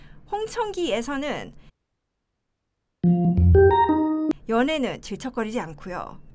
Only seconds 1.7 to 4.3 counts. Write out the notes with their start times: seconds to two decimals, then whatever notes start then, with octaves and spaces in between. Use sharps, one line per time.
3.04 F3
3.37 F2
3.55 G4
3.71 A#5
3.89 D#4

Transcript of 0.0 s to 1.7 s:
홍천기에서는